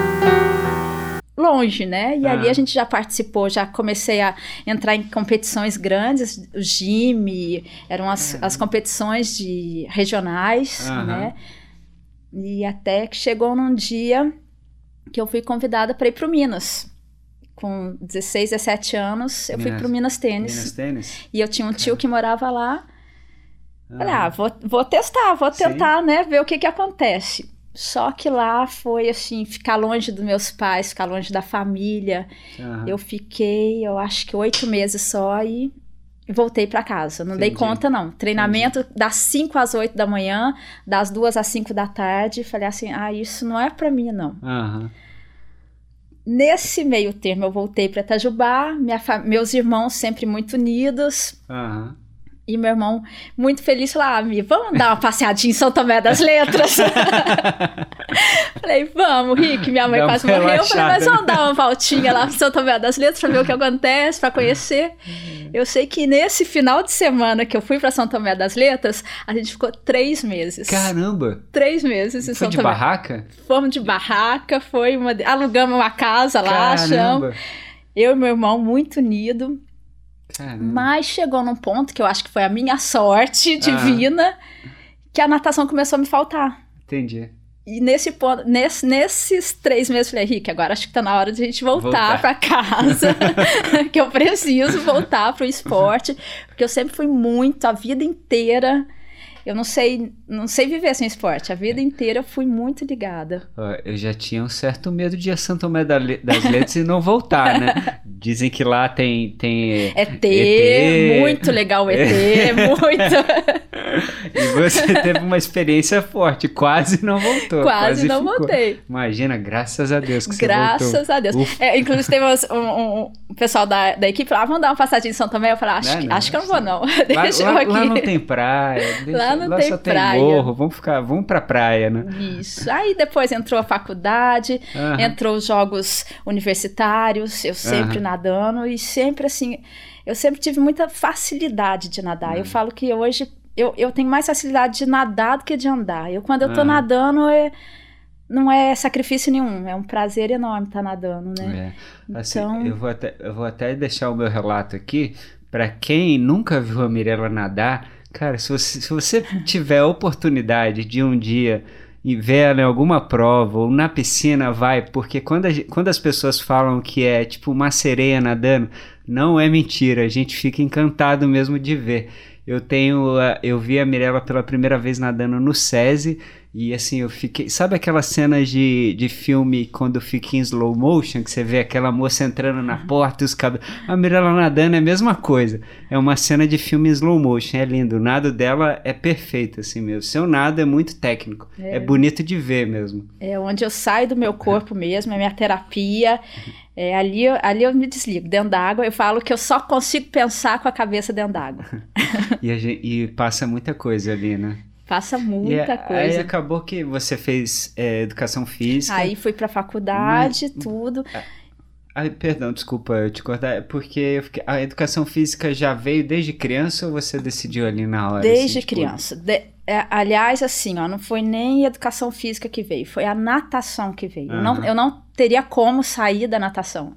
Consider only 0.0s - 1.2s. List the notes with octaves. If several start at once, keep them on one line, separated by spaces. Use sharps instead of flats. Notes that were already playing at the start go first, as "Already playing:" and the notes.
Already playing: E2 F#3 G4
G4
E2 F#4
E2